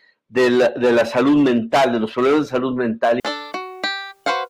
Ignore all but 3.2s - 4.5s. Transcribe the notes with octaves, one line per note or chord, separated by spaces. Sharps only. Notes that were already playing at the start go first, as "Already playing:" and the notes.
D4 A4 D5
F#4
G4
F#4 B4 C5 F5 F#5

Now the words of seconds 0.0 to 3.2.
de la, de la salud mental, de los problemas de salud mental.